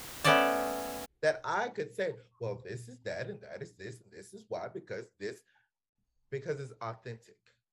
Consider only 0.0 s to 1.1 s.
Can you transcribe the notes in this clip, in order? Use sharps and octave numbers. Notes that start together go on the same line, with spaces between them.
A3 B3 C#4 A4 D5 A5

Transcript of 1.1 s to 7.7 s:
That I could say, well, this is that, and that is this, and this is why, because this, because it's authentic.